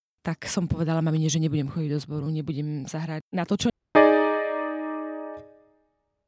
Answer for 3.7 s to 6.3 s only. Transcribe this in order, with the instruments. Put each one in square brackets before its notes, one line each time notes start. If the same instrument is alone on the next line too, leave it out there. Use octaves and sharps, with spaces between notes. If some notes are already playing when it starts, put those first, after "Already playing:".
[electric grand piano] D#4 G#4 D5 D#5